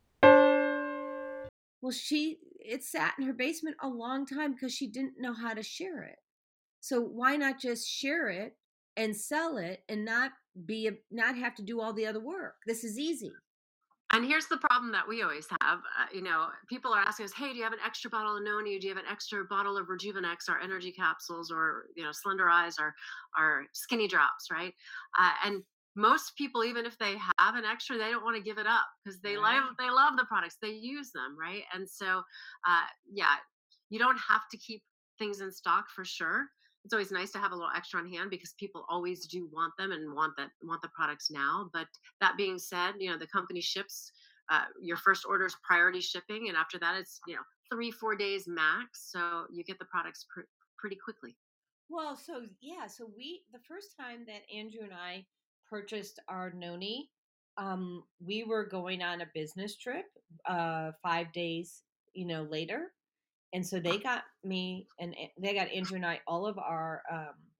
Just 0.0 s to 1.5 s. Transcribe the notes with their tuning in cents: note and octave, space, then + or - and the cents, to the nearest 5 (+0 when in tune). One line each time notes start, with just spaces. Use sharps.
D4 -20 C5 +25